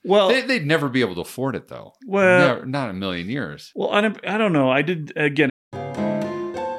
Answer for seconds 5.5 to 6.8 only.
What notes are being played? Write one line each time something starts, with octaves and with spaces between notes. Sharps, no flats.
C#3 B3 G4 F5
D3 G#3 A3 E4 C5 E5
F4
C5 C#5 F#5 A5